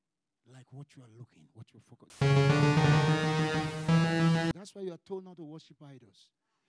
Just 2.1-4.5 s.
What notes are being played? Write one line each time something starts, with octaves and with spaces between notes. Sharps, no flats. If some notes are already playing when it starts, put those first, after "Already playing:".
C#3
C#3
D3
D3
D#3
D3
D#3
E3